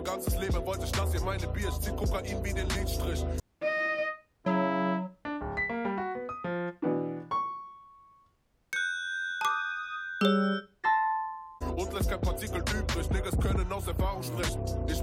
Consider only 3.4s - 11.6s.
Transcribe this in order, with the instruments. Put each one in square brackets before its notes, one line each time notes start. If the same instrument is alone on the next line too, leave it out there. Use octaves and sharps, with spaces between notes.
[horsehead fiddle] D#5
[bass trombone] C#3 [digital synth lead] F#3 [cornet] E4
[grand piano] D4
D1
B6
A#3
G3
F#4
B3
D#6
F3
[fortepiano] B2 E3 B3 D4
C#6
[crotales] F#6 G6 [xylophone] C#7
[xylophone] A5 D6 [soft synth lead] D#6
[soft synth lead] G3 [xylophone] G#4 C#5 [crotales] E6
[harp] A5 C6 E6 A6 A#6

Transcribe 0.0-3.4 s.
ganzes Leben wollte ich das hier, meine Bier. Ich zieh Kokain wie den Lidstrich.